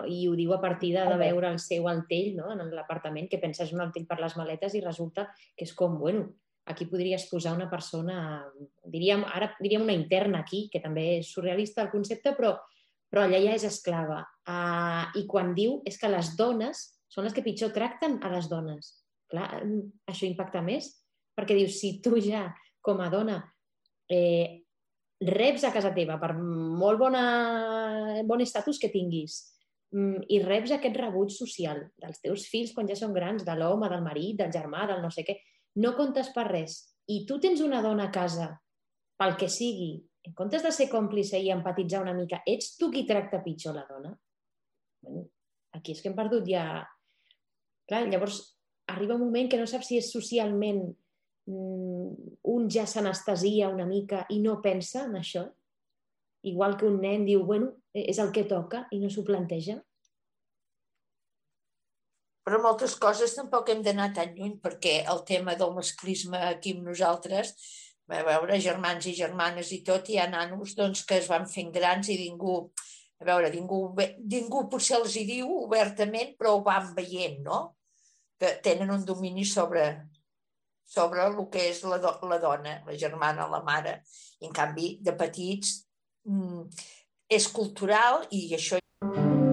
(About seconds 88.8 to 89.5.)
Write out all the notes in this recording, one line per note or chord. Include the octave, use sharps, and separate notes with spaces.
G3
D3
C4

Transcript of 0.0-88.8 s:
i ho diu a partir de, de veure el seu altell no? en l'apartament, que pensa és un altell per les maletes i resulta que és com, bueno, aquí podries posar una persona, diríem, ara diríem una interna aquí, que també és surrealista el concepte, però, però allà ja és esclava. Uh, I quan diu és que les dones són les que pitjor tracten a les dones. Clar, això impacta més, perquè dius, si tu ja, com a dona, eh, reps a casa teva per molt bona, bon estatus que tinguis i reps aquest rebuig social dels teus fills quan ja són grans, de l'home, del marit, del germà, del no sé què, no comptes per res. I tu tens una dona a casa, pel que sigui, en comptes de ser còmplice i empatitzar una mica, ets tu qui tracta pitjor la dona? Bueno, aquí és que hem perdut ja... Clar, llavors arriba un moment que no saps si és socialment un ja s'anestesia una mica i no pensa en això, igual que un nen diu, bueno, és el que toca i no s'ho planteja. Però moltes coses tampoc hem d'anar tan lluny perquè el tema del masclisme aquí amb nosaltres, a veure, germans i germanes i tot, hi ha nanos doncs, que es van fent grans i ningú, a veure, ningú, ningú potser els hi diu obertament, però ho van veient, no? Que tenen un domini sobre, sobre el que és la, do, la dona, la germana, la mare. I, en canvi, de petits mm, és cultural i això